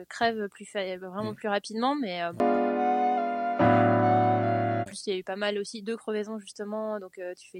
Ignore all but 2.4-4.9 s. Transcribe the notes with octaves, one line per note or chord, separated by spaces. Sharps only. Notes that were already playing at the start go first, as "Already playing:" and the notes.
Already playing: G#3 B3 D4 F4 F5
F#5
F5
A2 F#3 B3 D4 F5
F#5
F5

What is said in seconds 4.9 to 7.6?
plus il y a eu pas mal aussi de crevaisons justement, donc euh, tu fais